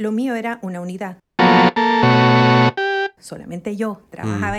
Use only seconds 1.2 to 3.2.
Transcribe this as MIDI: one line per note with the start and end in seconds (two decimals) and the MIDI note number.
1.39 1.69 53
1.39 1.69 54
1.39 1.69 58
1.39 1.69 59
1.39 1.69 69
1.39 1.69 73
1.76 2.02 58
1.76 2.02 69
2.03 2.69 47
2.03 2.69 57
2.03 2.69 66
2.03 2.69 73
2.77 3.06 67